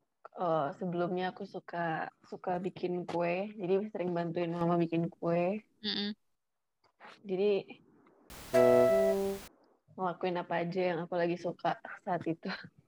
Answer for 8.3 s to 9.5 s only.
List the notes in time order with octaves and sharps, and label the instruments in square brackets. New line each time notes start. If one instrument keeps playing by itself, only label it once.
[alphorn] B2 [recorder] E5
[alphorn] G3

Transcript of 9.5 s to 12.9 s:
ngelakuin apa aja yang aku lagi suka saat itu